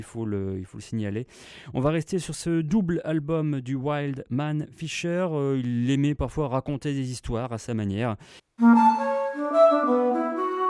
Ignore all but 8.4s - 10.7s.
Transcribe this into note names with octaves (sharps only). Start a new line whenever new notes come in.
A#3
A5
C#5
D4
E5
D4
B3
E4
F#4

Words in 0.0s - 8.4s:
faut le, il faut le signaler. On va rester sur ce double album du Wild Man Fisher. Euh, il aimait parfois raconter des histoires à sa manière.